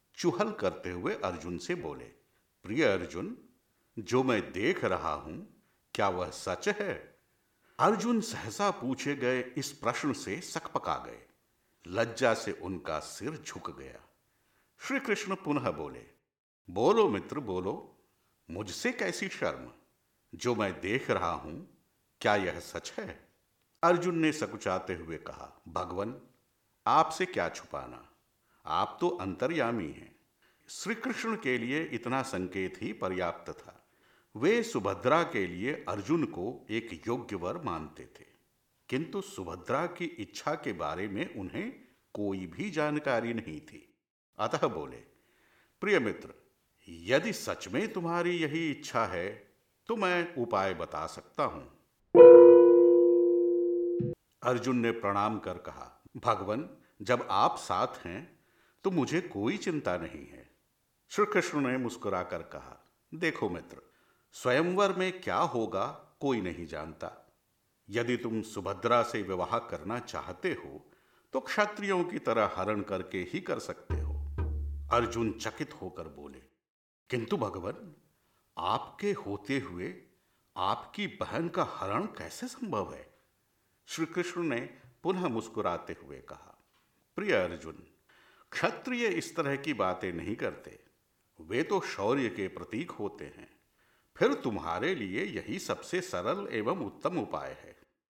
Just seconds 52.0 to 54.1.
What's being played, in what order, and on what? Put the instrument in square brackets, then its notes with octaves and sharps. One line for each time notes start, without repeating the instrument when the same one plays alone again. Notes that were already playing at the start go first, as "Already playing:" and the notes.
[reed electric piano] F4 A#4 B4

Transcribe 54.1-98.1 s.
अर्जुन ने प्रणाम कर कहा, भगवान, जब आप साथ हैं तो मुझे कोई चिंता नहीं है। श्री कृष्ण ने मुस्कुराकर कहा, देखो मित्र, स्वयंवर में क्या होगा कोई नहीं जानता। यदि तुम सुभद्रा से विवाह करना चाहते हो तो क्षत्रियों की तरह हरण करके ही कर सकते हो। अर्जुन चकित होकर बोले, किंतु भगवान, आपके होते हुए आपकी बहन का हरण कैसे संभव है? श्री कृष्ण ने पुनः मुस्कुराते हुए कहा, प्रिय अर्जुन, क्षत्रिय इस तरह की बातें नहीं करते। वे तो शौर्य के प्रतीक होते हैं। फिर तुम्हारे लिए यही सबसे सरल एवं उत्तम उपाय है।